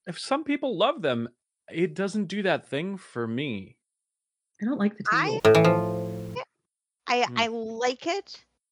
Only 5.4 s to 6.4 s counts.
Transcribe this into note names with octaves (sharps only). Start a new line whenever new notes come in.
A2
E3
F3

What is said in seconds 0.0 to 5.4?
If some people love them, it doesn't do that thing for me. I don't like the tingle.